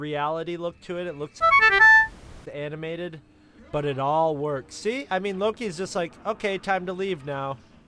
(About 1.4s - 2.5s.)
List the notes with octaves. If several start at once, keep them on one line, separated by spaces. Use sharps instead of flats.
E5
C#6
A4
G4
A5